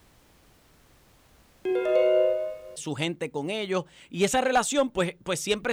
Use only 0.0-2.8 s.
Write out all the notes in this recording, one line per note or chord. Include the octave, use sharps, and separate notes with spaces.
F#4
B4
D#5
C5